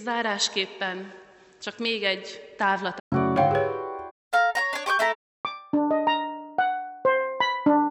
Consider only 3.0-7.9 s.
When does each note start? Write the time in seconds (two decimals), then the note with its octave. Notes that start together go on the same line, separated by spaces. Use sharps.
3.12 F#2 C#3 A3 E4 F#4 D5
3.36 G#2 D3 F#4 C#5 F5 G5 C6
3.51 G4 G#4 B4 C#5
4.33 A4 F5 A#5
4.55 C#5 F#5 A#5
4.73 D4 C#5
4.86 G4 C#6 D6 G6
4.99 A3 E4 A4 A#5
5.45 D6
5.73 D4
5.91 D#5
6.07 A#5
6.58 F#5
7.05 C5
7.40 B5
7.66 D4